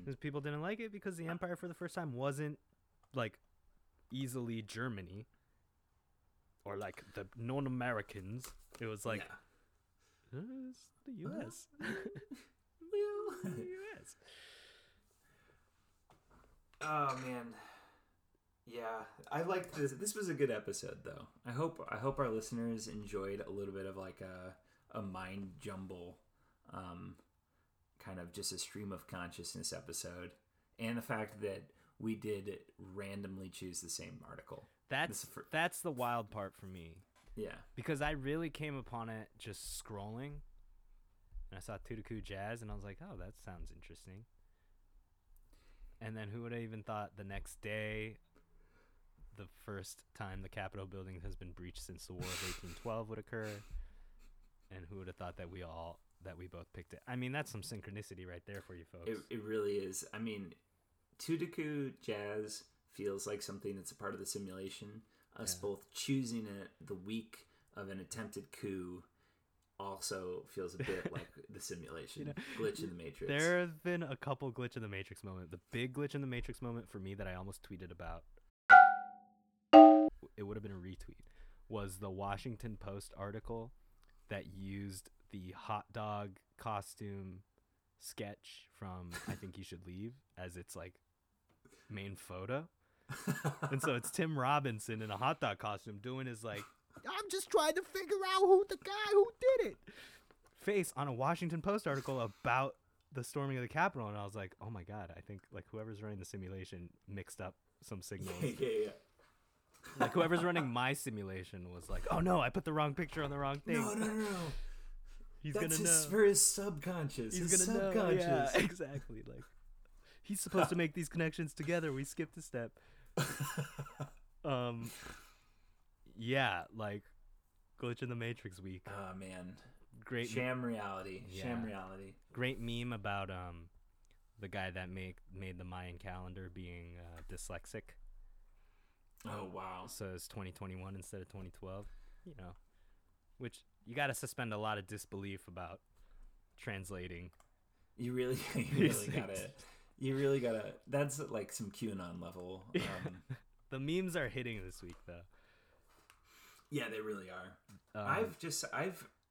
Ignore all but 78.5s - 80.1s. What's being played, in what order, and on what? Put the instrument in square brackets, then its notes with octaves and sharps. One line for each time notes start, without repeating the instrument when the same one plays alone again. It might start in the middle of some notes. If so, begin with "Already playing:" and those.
[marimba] F#5 G5 F6 F#6
D#4 C#5 E5 G5